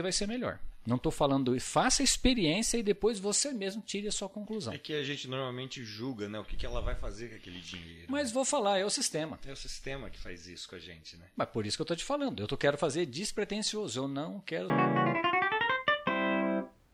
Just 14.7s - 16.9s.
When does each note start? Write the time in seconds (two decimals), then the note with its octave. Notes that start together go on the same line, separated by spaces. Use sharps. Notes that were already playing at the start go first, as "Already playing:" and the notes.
Already playing: C#3 E3 G3 A#3 C#4
14.78 F#4
14.96 F#4
15.06 F4
15.15 E4
15.24 F4
15.33 F#4
15.42 G4
15.52 A4
15.61 A#4
15.69 C5
15.88 D5
16.07 G3 C4 E4 C5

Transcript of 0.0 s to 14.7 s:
vai ser melhor. Não estou falando, faça a experiência e depois você mesmo tire a sua conclusão. É que a gente normalmente julga, né? O que, que ela vai fazer com aquele dinheiro. Mas né? vou falar, é o sistema. É o sistema que faz isso com a gente, né? Mas por isso que eu estou te falando. Eu tô, quero fazer despretensioso, eu não quero